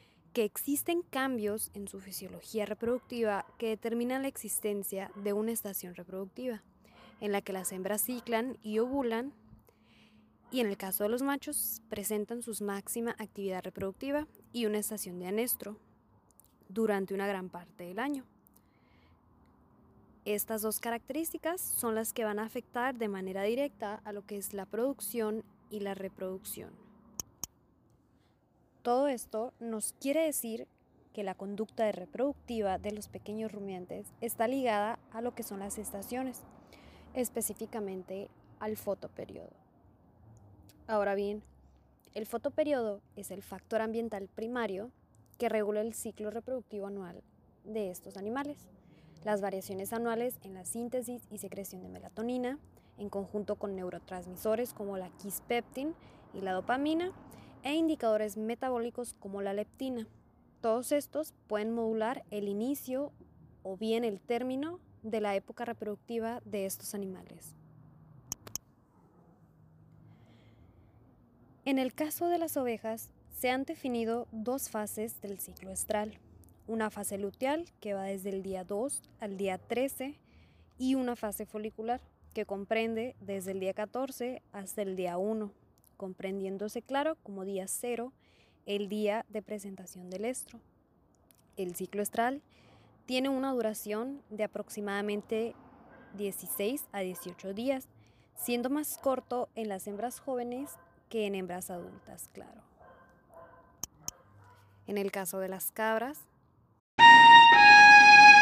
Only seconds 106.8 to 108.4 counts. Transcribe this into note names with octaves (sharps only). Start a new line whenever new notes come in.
A#5
G#5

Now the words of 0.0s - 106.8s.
que existen cambios en su fisiología reproductiva que determinan la existencia de una estación reproductiva, en la que las hembras ciclan y ovulan y en el caso de los machos presentan su máxima actividad reproductiva y una estación de anestro durante una gran parte del año. Estas dos características son las que van a afectar de manera directa a lo que es la producción y la reproducción. Todo esto nos quiere decir que la conducta reproductiva de los pequeños rumiantes está ligada a lo que son las estaciones, específicamente al fotoperiodo. Ahora bien, el fotoperiodo es el factor ambiental primario que regula el ciclo reproductivo anual de estos animales. Las variaciones anuales en la síntesis y secreción de melatonina, en conjunto con neurotransmisores como la quispeptin y la dopamina, e indicadores metabólicos como la leptina. Todos estos pueden modular el inicio o bien el término de la época reproductiva de estos animales. En el caso de las ovejas, se han definido dos fases del ciclo estral. Una fase luteal, que va desde el día 2 al día 13, y una fase folicular, que comprende desde el día 14 hasta el día 1, comprendiéndose claro como día 0 el día de presentación del estro. El ciclo estral tiene una duración de aproximadamente 16 a 18 días, siendo más corto en las hembras jóvenes que en hembras adultas, claro. En el caso de las cabras,